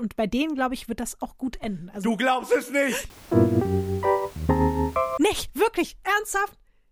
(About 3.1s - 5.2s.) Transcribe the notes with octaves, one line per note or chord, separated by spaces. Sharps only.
G2 A#2 A#3 B3 E4 F4
F#2 G4
G4 B4 D5 A#5 B5
D#2
D#2 C4 G#4 A5 A#5
C5 E5 C6 D6